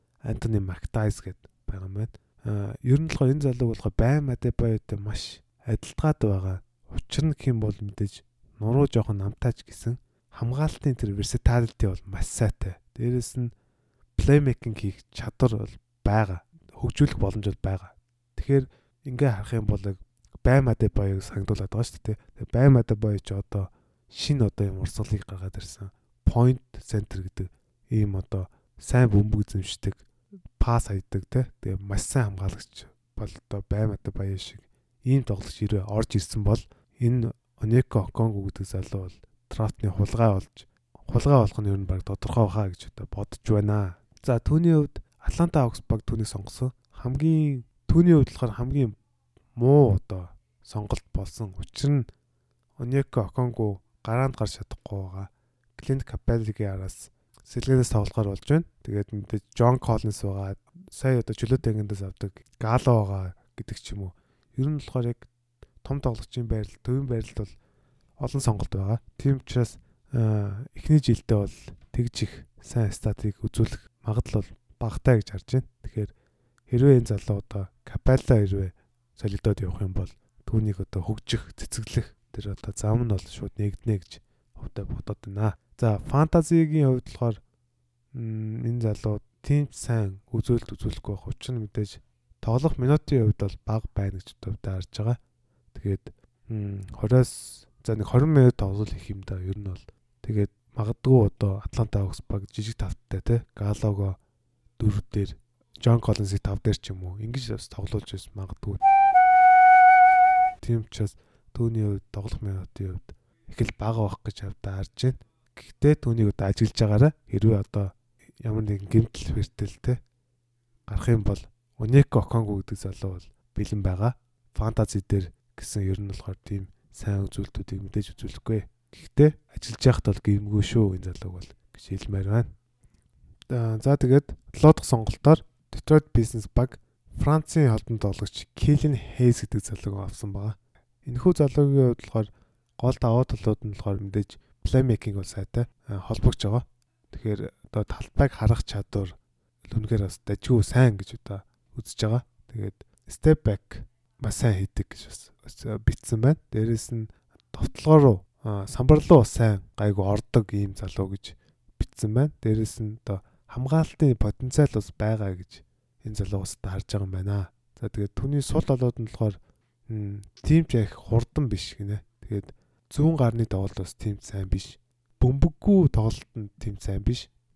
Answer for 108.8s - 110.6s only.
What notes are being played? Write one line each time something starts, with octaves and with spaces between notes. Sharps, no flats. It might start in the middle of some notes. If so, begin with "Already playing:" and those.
G5
F#5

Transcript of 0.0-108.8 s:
Anthony McDyess гэдэг байгаа юм байна. Аа ер нь болохоор энэ залууг болохоор Bam Adebayoтэй маш адилтгаад байгаа. Учир нь юм бол мэдээж нуруу жоохон намтаач гэсэн хамгаалтын тэр versatility бол маш сайтай. Дээрэс нь плеймейкинг хийх чадвар бол байгаа. Хөгжүүлэх боломж бол байгаа. Тэгэхээр ингээ харах юм бол бай мадэ боёг сагдуулаад байгаа шүү дээ. Тэгээ бай мадэ боё ч одоо шин одоо юм урсгалыг гаргаад ирсэн. Point center гэдэг ийм одоо сайн бөмбөг эзэмшдэг, пас хайдаг те. Тэгээ маш сайн хамгаалагч бол одоо баймата баян шиг ийм тоглогч ирээ орж ирсэн бол энэ Онеко Оконго гэдэг залуу бол драфтны хулгай болж хулгай болох нь ер нь баг тодорхой хаа гэж одоо бодож байна. За түүний хувьд Атланта Hawks баг түүнийг сонгосон. Хамгийн түүний хувьд болохоор хамгийн муу одоо сонголт болсон. Учир нь Онеко Оконго гараанд гарч чадахгүй байгаа. Клинт Капеллигийн араас сэлгээс тоглохоор болж байна. Тэгээд мэдээж Джон Коллинс байгаа. Сая одоо чөлөөтэй ангиндас авдаг Гало байгаа гэдэг ч юм уу. Ер нь болохоор яг том тоглогчийн байрал, төвийн байралд бол олон сонголт байгаа. Тийм учраас эхний жилдээ бол тэгж их сайн статыг үзүүлэх магадлал багатай гэж харж байна. Тэгэхээр хэрвээ энэ залуу одоо Капелла хэрвээ солидод явах юм бол түүнийг одоо хөгжих, цэцэглэх тэр одоо зам нь бол шууд нэгднэ гэж хувьдаа бодоод байна. За фэнтезигийн хувьд болохоор энэ залуу тийм сайн үзүүлэлт үзүүлэхгүй байх. Нь мэдээж тоглох минутын хувьд бол бага байна гэж хувьдаа харж байгаа. Тэгээд 20-аас за нэг 20 минут тоглол их юм да. Ер нь бол тэгээд магадгүй одоо Атланта Hawks баг жижиг тавтай те Галого дөрөв дээр Джон Коллинсыг тав дээр ч юм уу ингэж бас тоглуулж байсан магадгүй.